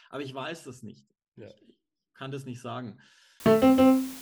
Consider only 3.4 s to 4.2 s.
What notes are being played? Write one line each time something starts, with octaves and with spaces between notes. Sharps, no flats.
A3
C4
C4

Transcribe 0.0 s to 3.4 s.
Aber ich weiß das nicht. Ja. Ich kann das nicht sagen.